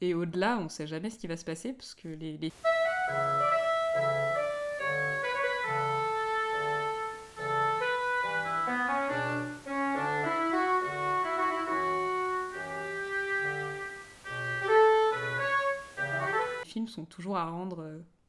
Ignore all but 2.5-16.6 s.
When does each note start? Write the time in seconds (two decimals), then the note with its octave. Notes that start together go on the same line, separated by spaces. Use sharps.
2.64 E5
2.85 F#5
3.07 C#2 C#3 E3 E5
3.39 D5
3.50 E5
3.93 D2 C#3 E3 E5
4.36 D5
4.79 G2 D3 C#5
5.22 B4
5.33 C#5
5.43 B4
5.64 E2 C#3 E3 A4
6.51 E2 D3
7.37 E2 C#3 E3 A4
7.80 B4
8.22 G2 E3 B4
8.44 E4
8.66 B3
8.87 C#4
9.08 C#2 B2 D4
9.65 C#4
9.95 D2 D3 D4
10.24 E4
10.52 F#4
10.80 E2 D3 F#4
11.24 E4
11.37 F#4
11.50 E4
11.66 F#2 E3 F#4
12.52 F#2 E3 G4
13.38 D3
13.43 G2
14.24 C#2 B2 G4
14.61 G4
14.68 A4
15.10 C#2 B2 B4
15.38 C#5
15.96 E2 C#3 E3 G4
16.11 E4
16.19 F#4
16.25 G4
16.32 A4
16.39 B4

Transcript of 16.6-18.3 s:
films sont toujours à rendre euh,